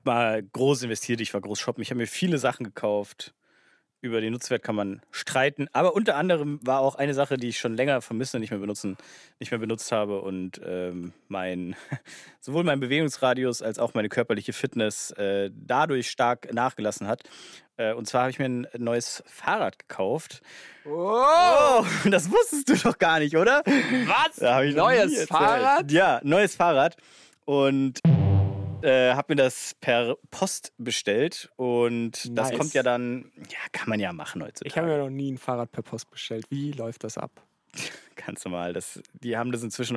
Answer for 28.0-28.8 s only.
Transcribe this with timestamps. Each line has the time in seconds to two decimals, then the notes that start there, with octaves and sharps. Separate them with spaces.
28.05 E3
28.10 C3
28.16 G2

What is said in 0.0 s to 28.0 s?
mal groß investiert, ich war groß shoppen, ich habe mir viele Sachen gekauft. Über den Nutzwert kann man streiten, aber unter anderem war auch eine Sache, die ich schon länger vermisse, nicht mehr benutzen, nicht mehr benutzt habe und ähm, mein sowohl mein Bewegungsradius als auch meine körperliche Fitness äh, dadurch stark nachgelassen hat. Äh, und zwar habe ich mir ein neues Fahrrad gekauft. Oh, das wusstest du doch gar nicht, oder? Was? Neues. Fahrrad? Ja, neues Fahrrad. Und